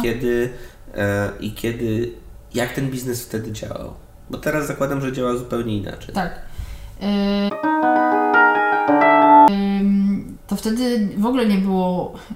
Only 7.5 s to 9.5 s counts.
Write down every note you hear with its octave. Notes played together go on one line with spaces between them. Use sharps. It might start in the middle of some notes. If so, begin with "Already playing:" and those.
D#5
D#4
B3
B5
G#4
A#4
G#5
G5
D3
E5
A5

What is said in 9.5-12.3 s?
to wtedy w ogóle nie było,